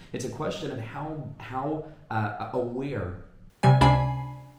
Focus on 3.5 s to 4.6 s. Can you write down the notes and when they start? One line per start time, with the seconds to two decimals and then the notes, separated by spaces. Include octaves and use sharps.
3.63 C3 G3 G#5
3.81 C#2 C3 D4 G#5 B5 C7